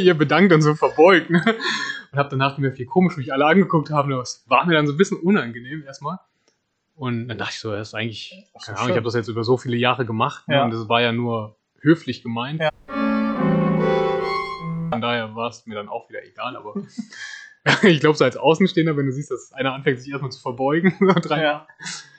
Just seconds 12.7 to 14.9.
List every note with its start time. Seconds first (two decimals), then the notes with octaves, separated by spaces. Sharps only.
12.89 A3 C#4 D5
13.33 E3 G3 A3 C4 C#4 F#4
13.76 F#4 G4 A4 B4 C5
14.21 C6 C#6
14.57 E3